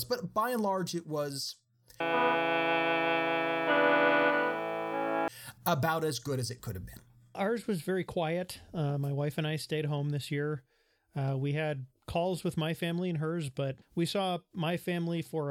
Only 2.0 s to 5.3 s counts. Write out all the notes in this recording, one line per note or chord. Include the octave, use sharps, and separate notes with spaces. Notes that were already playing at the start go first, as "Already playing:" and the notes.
Already playing: C#3 E3
B3
B3 D4
A2 E3
C#4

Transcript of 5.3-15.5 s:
about as good as it could have been. Ours was very quiet. Uh, my wife and I stayed home this year. Uh, we had calls with my family and hers, but we saw my family for